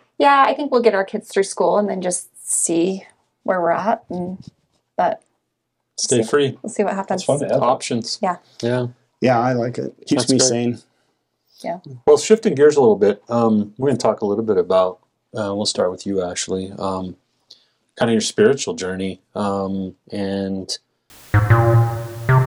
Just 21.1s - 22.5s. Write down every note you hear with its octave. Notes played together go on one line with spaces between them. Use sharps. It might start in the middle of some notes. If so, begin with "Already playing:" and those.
G#2
A#2
C3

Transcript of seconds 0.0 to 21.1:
yeah, I think we'll get our kids through school and then just see where we're at. And but Stay free. we'll see what happens. Fun to have. Options. Yeah. Yeah. Yeah, I like it. Keeps That's me great. sane. Yeah well, shifting gears a little bit, um, we're going to talk a little bit about. Uh, we'll start with you, Ashley. Um, kind of your spiritual journey, um, and